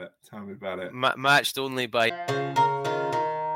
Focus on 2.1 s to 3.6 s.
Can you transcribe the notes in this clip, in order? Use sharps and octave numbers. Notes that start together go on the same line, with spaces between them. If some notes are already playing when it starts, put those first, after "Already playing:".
Already playing: F3
C#3 C5
C#3 A#4
D#3 F4
D#3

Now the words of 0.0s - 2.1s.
it. Tell me about it. Ma- matched only by